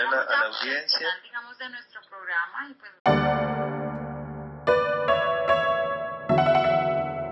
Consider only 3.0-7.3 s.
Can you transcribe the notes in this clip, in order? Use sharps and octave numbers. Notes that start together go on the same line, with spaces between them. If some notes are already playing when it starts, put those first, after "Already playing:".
D2 D3 G3 A#3 D5 F#5
B4 D5
C#5 E5
C#5 E5
E2 D3 F#3 E5
F#5
E5
F#5
E5